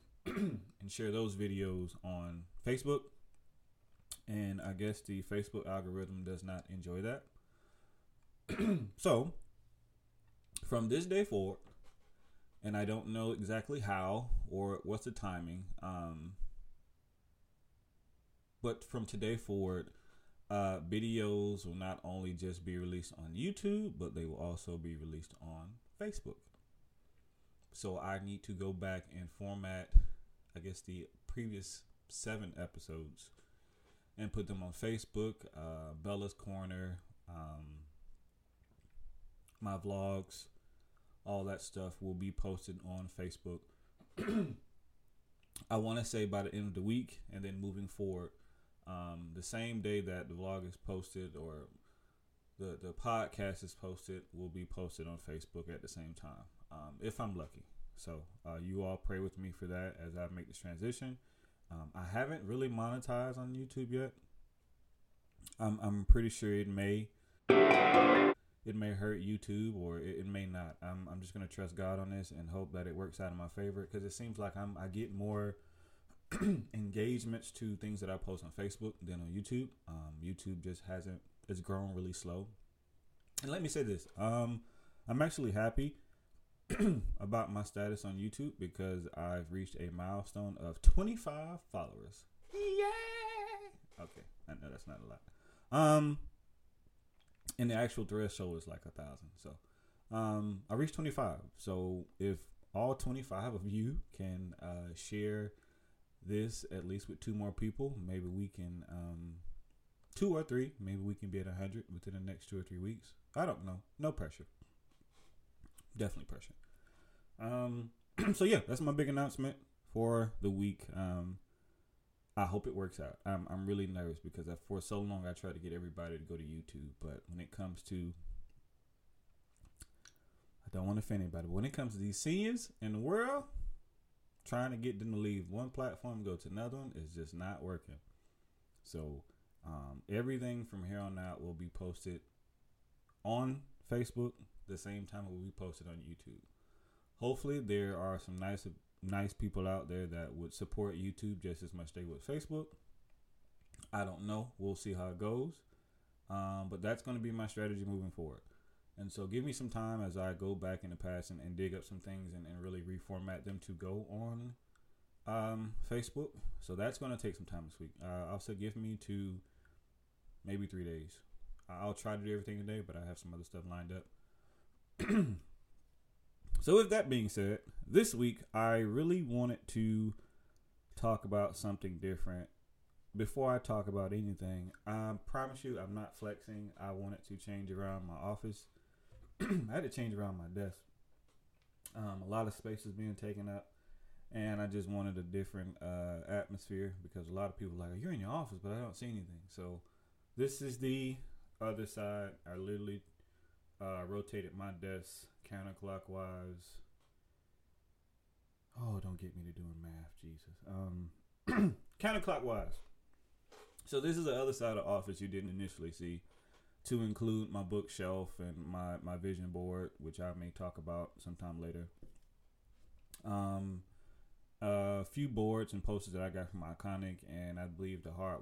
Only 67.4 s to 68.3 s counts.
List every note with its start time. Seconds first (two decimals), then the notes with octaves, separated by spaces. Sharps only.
67.50 D3 F#3 A3 G4
67.71 D3 B4 F#5 G5
67.94 F4 C5 D6
68.15 G4 A6 A#6